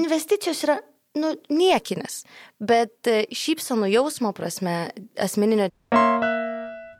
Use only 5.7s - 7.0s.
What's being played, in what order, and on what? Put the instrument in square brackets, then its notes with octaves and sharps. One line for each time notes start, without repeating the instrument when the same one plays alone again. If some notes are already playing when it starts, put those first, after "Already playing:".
[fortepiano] A#3 [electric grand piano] C#5 E5 C6
[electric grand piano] E5 F#6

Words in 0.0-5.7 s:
investicijos yra, nu, niekinės, bet e, šypsenų jausmo prasme, asmeninio